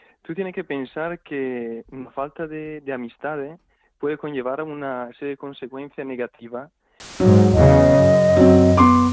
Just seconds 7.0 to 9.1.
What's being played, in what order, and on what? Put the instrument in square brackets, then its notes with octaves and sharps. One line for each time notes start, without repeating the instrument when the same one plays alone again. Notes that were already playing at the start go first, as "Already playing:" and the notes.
[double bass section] G#2 [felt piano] F#3
[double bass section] E2 C#3 [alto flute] D#5
[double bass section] F#2
[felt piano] F#3 C4
B3 C6 D6